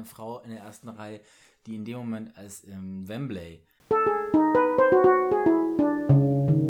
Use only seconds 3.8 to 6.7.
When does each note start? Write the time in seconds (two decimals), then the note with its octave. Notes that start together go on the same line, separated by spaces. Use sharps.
3.91 A4
4.07 G#4
4.34 D#4
4.55 B4
4.78 C5
4.92 F#4
5.04 F#4
5.31 G#4
5.46 E4
5.79 D4
6.09 C#3
6.48 D#3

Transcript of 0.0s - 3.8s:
Frau in der ersten Reihe, die in dem Moment als im Wembley